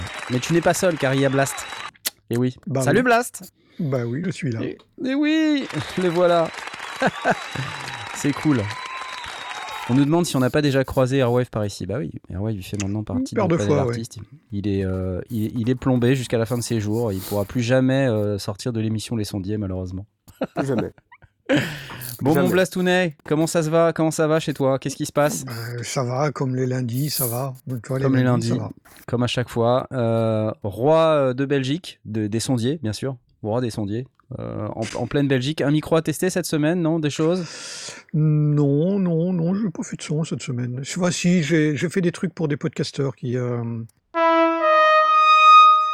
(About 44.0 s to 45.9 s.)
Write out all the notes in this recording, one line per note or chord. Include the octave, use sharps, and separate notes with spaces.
E4
D#5
D#6